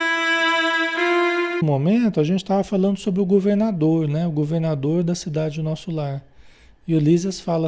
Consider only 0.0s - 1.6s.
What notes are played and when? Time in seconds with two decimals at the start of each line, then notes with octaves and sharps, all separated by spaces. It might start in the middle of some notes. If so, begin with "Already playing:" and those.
Already playing: E4
0.96 F4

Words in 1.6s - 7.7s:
momento, a gente estava falando sobre o governador, né? O governador da cidade de nosso lar. E o Lísias fala